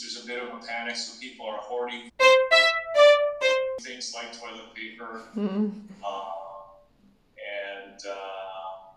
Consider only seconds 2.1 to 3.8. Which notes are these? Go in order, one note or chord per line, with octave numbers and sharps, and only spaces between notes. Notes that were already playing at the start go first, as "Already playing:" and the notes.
C5
E5
D5
C5